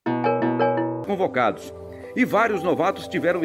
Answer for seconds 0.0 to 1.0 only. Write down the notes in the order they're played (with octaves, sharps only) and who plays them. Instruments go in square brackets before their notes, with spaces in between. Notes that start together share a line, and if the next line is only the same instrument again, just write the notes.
[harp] B2 [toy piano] E4
[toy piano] A#4 C#5 G#5
[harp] B2 [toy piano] E4
[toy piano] A#4 C#5 G#5
E4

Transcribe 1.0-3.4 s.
convocados. E vários novatos tiveram